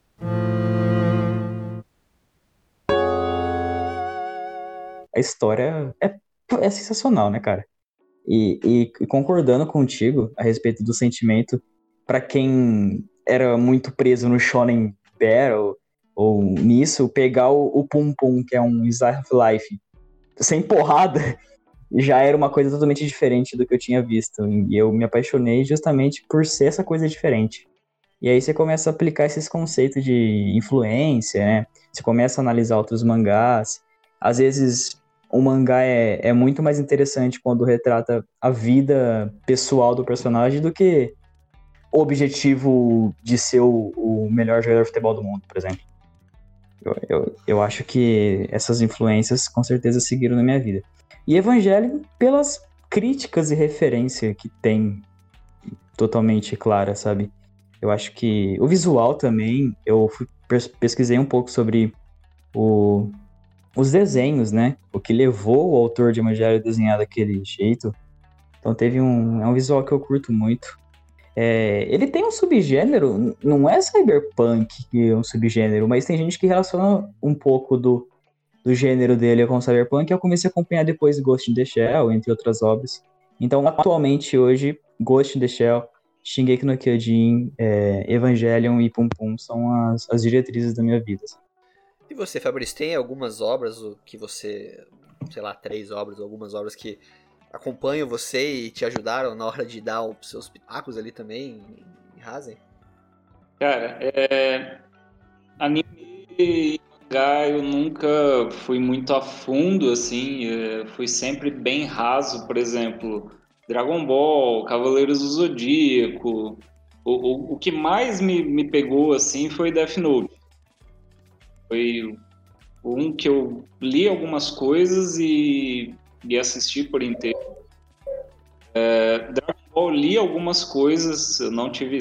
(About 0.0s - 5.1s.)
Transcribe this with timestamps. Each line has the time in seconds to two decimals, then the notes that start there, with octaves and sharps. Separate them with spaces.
0.21 A2 F3
2.89 F2 F4 G#4 C#5 F#5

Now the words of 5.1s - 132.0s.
a história é, é sensacional, né, cara? E, e- concordando contigo a respeito do sentimento, pra quem era muito preso no Shonen Battle ou nisso, pegar o, o Pum Pum, que é um Slice of Life, sem porrada, já era uma coisa totalmente diferente do que eu tinha visto. E eu me apaixonei justamente por ser essa coisa diferente. E aí você começa a aplicar esses conceitos de influência, né? Você começa a analisar outros mangás. Às vezes o mangá é, é muito mais interessante quando retrata a vida pessoal do personagem do que o objetivo de ser o, o melhor jogador de futebol do mundo, por exemplo. Eu, eu, eu acho que essas influências com certeza seguiram na minha vida. E Evangelho, pelas críticas e referência que tem totalmente clara, sabe? Eu acho que o visual também, eu fui, pes- pesquisei um pouco sobre o, os desenhos, né? O que levou o autor de Evangelho a desenhar daquele jeito. Então teve um, é um visual que eu curto muito. É, ele tem um subgênero, não é cyberpunk que é um subgênero, mas tem gente que relaciona um pouco do, do gênero dele com cyberpunk. Eu comecei a acompanhar depois Ghost in the Shell, entre outras obras. Então, atualmente, hoje, Ghost in the Shell, Shingeki no Kyojin, é, Evangelion e Pum Pum são as, as diretrizes da minha vida. E você, Fabrício, tem algumas obras que você, sei lá, três obras, algumas obras que acompanham você e te ajudaram na hora de dar os seus pitacos ali também em Razen? Cara, é... anime e eu nunca fui muito a fundo, assim, é, fui sempre bem raso, por exemplo, Dragon Ball, Cavaleiros do Zodíaco. O, o, o que mais me, me pegou, assim, foi Death Note. Foi um que eu li algumas coisas e, e assisti por inteiro. É, Dragon Ball li algumas coisas, eu não tive